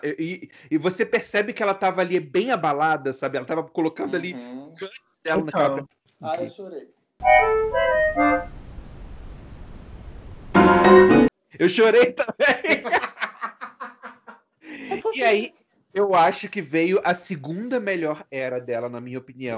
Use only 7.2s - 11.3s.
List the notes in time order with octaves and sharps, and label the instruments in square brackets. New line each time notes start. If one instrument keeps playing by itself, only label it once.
[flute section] D#5 F#5 G5 B5
A4
C5 C#5 E5 B5
D#5
D4 C5 F5 D#6
[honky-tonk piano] G1 F2 F#3 F5 C6 F6
G1 F#4 C5 A#6
A#2 D3 B3 C#4